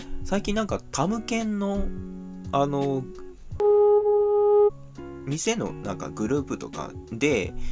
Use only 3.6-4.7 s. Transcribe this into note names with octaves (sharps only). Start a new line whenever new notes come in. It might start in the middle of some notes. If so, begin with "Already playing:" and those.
Already playing: G#4
G#4